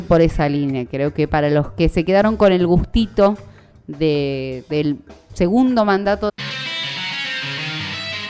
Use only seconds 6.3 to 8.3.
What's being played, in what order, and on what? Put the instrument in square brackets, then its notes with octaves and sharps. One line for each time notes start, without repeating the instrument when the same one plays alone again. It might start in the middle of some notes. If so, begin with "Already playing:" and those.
[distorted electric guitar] C#2
C4
E4
C#3
F#3
C#4
C4
C#3
D#3
G2
E5
G#3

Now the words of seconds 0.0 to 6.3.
por esa línea. Creo que para los que se quedaron con el gustito del segundo mandato